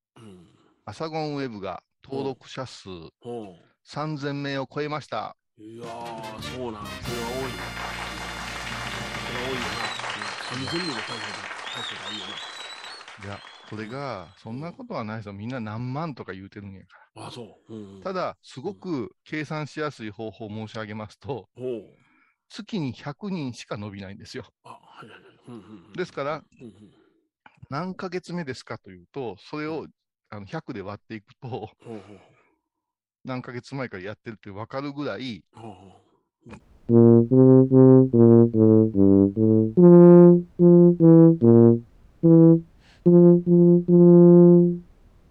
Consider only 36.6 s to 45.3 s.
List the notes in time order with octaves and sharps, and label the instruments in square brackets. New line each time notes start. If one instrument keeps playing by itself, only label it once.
[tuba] A#2
C3
C3
A#2
A2
G2
A2
F3
F3
E3
A#2
E3
F3
F3
F3